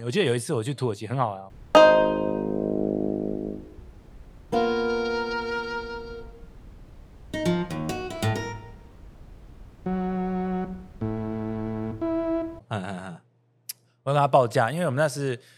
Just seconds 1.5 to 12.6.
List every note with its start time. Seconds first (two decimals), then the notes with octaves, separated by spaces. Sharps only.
1.75 G#1 D#4 C5
4.52 A#3 B3 F4 A#4
7.34 D#4
7.45 F3
7.70 D#2
7.89 F#4
8.10 E4
8.22 A2
8.35 A#4
9.86 F#3
11.01 A2
12.01 E4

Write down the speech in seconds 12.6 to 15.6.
嗯嗯嗯。我跟他报价，因为我们那是，